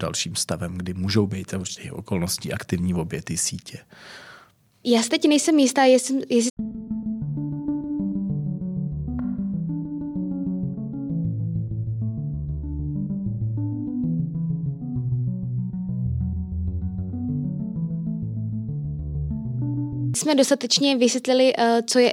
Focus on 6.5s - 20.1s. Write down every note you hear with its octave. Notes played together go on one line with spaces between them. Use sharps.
A3
A3
A3
A3
D3
D4
D4
D4
D4
G3
G3
D3
F#3
F#3
D3
D2
B3
G3
G3
E3
D4
D4
D4
F#3
C#4
F#3
C#3
A3
C#4
E3
A2
E3
A2
A2
A2
A3
D3
D2
D2
D4
D3
G3
G3
A2
A2
D4
B3
B3
E3
C#3
E3
C#3
C#3
B3
B2
B2
F#3
B2
F#3
F#3
B2
E2
F#3
F#3
E2
F#2
F#3
F#2
B3
D3
F#3
A3
E3
E3
A3
A2
A3
A3
D3
D2
D2
D3
A3
B2
D4
D4
B2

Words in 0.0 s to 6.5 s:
dalším stavem, kdy můžou být určitě okolností aktivní v obě ty sítě. Já se teď nejsem jistá, jestli, jestli